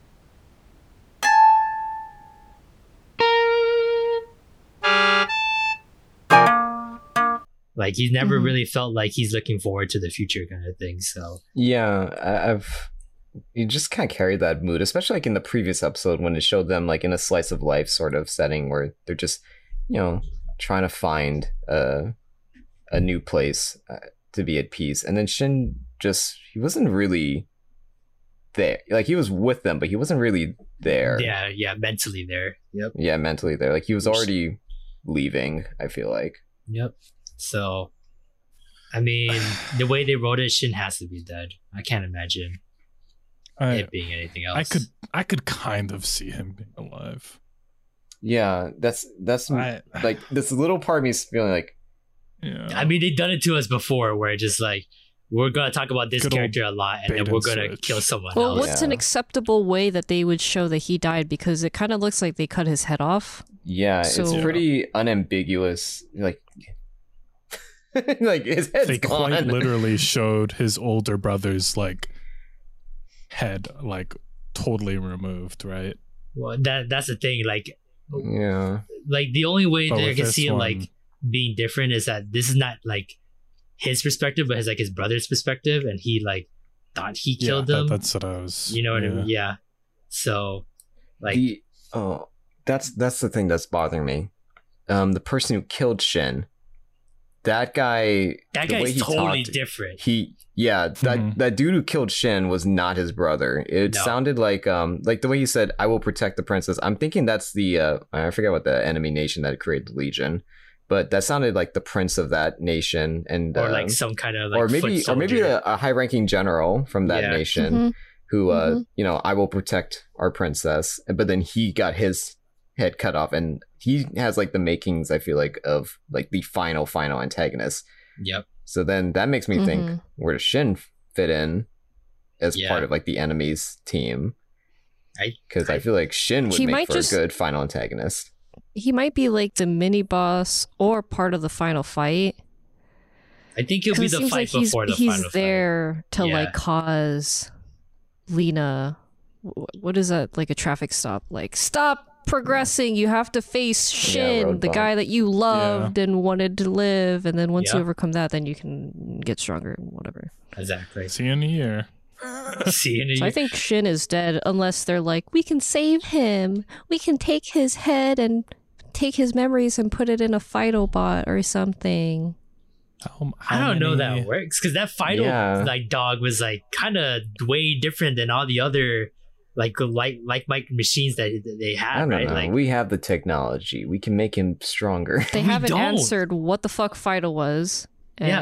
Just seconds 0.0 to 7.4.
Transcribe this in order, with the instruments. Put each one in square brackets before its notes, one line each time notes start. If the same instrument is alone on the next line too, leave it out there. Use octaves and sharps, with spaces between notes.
[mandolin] G#5 A5
[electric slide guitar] A#4
[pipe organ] G3 G#4 D5 F6
A5
[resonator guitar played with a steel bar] C3 F3 A#4 D5 G#5
A#3
A#3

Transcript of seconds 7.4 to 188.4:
Like he's never Mhm. really felt like he's looking forward to the future kind of thing. So Yeah, I've you just kind of carried that mood, especially like in the previous episode when it showed them like in a slice of life sort of setting where they're just, you know, trying to find a a new place uh, to be at peace, and then Shin just he wasn't really there. Like he was with them, but he wasn't really there. yeah, yeah, mentally there. Yep. yeah, mentally there. Like he was already leaving. I feel like. Yep. So, I mean, the way they wrote it, Shin has to be dead. I can't imagine I, it being anything else. I could I could kind of see him being alive. Yeah, that's that's I, like this little part of me is feeling like yeah. I mean, they've done it to us before, where it's just like we're gonna talk about this Good character a lot, and then we're gonna switch. kill someone well else. what's an acceptable way that they would show that he died because it kind of looks like they cut his head off Yeah, So- it's pretty unambiguous. Like, like his head's they gone. quite literally showed his older brother's like head like totally removed, right? Well, that that's the thing. Like, Yeah. like the only way But that I can see it one- like being different is that this is not like his perspective, but his like his brother's perspective, and he like thought he killed yeah, them. That, that's what I was. you know what yeah. I mean? Yeah. So, like, the oh, that's that's the thing that's bothering me. Um, the person who killed Shin, that guy. that the way guy's totally talked- different. He yeah, that Mhm. that dude who killed Shin was not his brother. It No. sounded like um like the way he said, "I will protect the princess." I'm thinking that's the uh I forget what the enemy nation that created the Legion, but that sounded like the prince of that nation, and or um, like some kind of like or maybe or maybe a, a high ranking general from that Yeah. nation Mhm. who uh Mhm. you know I will protect our princess, but then he got his head cut off, and he has like the makings I feel like of like the final final antagonist. Yep. So then that makes me think Mhm. where does Shin fit in as Yeah. part of like the enemy's team? I- Because I, feel like Shin would He make might for just- a good final antagonist. He might be like the mini boss or part of the final fight. I think he'll 'Cause be the fight like he's, before the he's final there to Yeah. like cause Lena. What is that? Like a traffic stop? Like stop progressing. You have to face Yeah, Shin, road the bump. guy that you loved and wanted to live. And then once you overcome that, then you can get stronger. and Whatever. Exactly. See you in a year. See you in a So I think Shin is dead unless they're like, we can save him. We can take his head and take his memories and put it in a Fidobot or something. How, I don't know many- that works because that final Yeah. like dog was like kind of way different than all the other like like like Mike machines that that they I had, don't right? know. Like we have the technology. We can make him stronger. They haven't don't. answered what the fuck Fido was. Yeah.